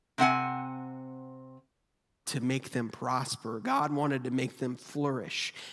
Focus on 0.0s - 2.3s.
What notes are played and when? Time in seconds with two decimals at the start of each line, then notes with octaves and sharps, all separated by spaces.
0.18 C3 C4 F#5 G#5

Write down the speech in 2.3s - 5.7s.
to make them prosper. God wanted to make them flourish